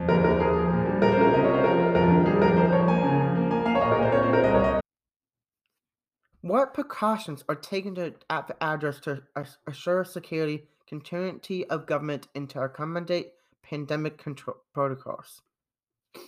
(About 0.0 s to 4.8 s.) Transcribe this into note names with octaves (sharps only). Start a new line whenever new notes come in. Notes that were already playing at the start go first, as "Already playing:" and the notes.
Already playing: F2
D#2 A#4
D#2 A#4
F3 G#4
F3
A#2
G3
F4 A#4
C5
C#4 A#4
C3 D#5
F4 C#5
C5
F3 A#4
F4
F2 A#4
D#3
G3 G#4
F2 A#4
F3 C5
F3 C#5
A#3 G#5
C#3
F3
A#3
A#3 G#5
A#3 F5
C#5
A#2 D#5
A#4
A#2
C5
C4 C#5
C5
C4
A#4
C2 D#5
C#5
D#5